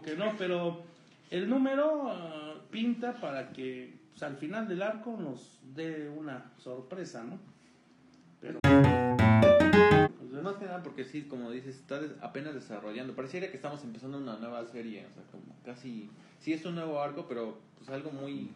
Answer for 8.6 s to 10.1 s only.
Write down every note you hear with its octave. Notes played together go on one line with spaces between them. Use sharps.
C#3
B2
A2
D5
D#4
G#3
D#3